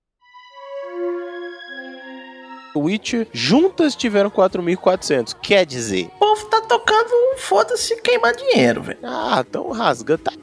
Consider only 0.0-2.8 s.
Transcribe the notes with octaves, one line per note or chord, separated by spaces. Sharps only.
B5
C#5
F4
G#6
C4
A#5
E6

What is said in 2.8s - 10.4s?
Witcher juntas tiveram 4.400. Quer dizer, O povo tá tocando um foda-se queimar dinheiro, velho. ah, tão rasgando. Tá,